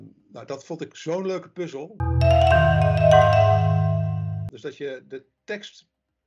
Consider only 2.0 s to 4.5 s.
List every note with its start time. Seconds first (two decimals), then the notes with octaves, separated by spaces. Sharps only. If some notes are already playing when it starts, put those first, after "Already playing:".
Already playing: E2 B2
2.21 E5
2.31 F5
2.42 F#5
2.47 E5
2.51 G#2 D#3 F5
2.82 D#5
2.97 E5
3.11 G#2 D#3 F#5
3.22 F5
3.33 E5